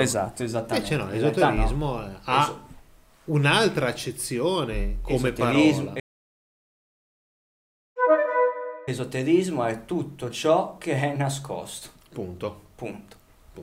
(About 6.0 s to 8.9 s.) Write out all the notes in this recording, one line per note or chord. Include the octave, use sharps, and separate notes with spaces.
B4
D#4
D5
B4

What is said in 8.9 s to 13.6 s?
esoterismo è tutto ciò che è nascosto. Punto. Punto.